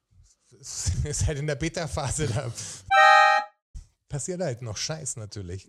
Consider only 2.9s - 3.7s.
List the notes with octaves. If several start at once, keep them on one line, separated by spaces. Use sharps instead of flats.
D#5 G5 G#5 D#6 E6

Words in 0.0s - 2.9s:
ist halt in der Beta-Phase, da